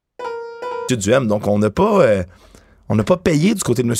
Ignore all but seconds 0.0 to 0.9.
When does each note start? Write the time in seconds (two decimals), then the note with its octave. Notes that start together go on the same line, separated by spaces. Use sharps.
0.19 B4
0.24 A#4
0.62 B4
0.71 A#4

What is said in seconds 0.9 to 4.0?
Duhem. Donc, on n'a pas... euh, on n'a pas payé du côté de M.